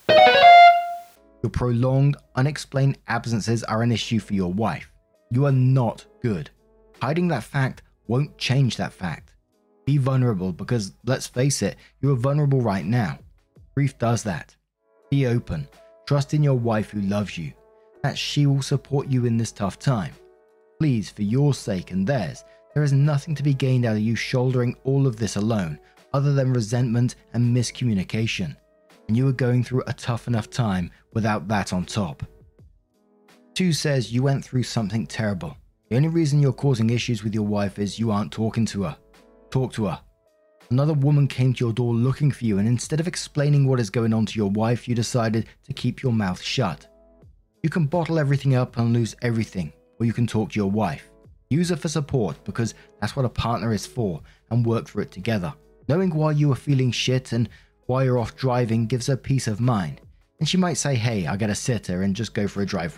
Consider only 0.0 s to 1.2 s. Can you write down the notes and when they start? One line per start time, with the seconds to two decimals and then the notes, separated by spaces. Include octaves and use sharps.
0.10 D#5
0.18 F#5
0.26 B4
0.34 C#5
0.42 F5